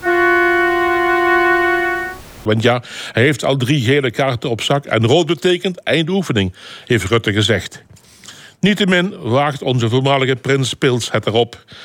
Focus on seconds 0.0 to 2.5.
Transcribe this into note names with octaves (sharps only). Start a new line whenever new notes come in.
F4 F#4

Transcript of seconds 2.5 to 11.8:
Want ja, hij heeft al drie gele kaarten op zak en rood betekent eindoefening, heeft Rutte gezegd. Niettemin waagt onze voormalige prins Pils het erop.